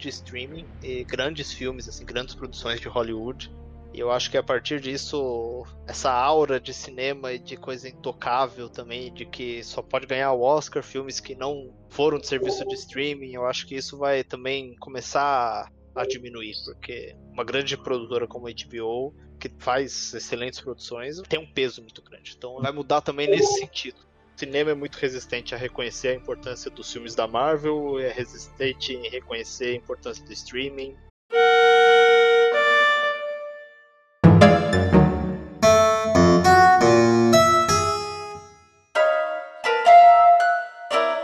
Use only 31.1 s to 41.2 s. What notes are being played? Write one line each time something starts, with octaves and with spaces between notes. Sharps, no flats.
A#4 F#5
D5
F2 G#2 D3 E3
G#3 D5 F5 E6 G#6
F#2 A6
D2 D#3 F#3
A3
F2
F#4
A#2
E5
G#4
D#4 C#5 F5 B5
A#4 B4 A5
E5 F5 A#5
F#6
E4 A#4 C#5 D5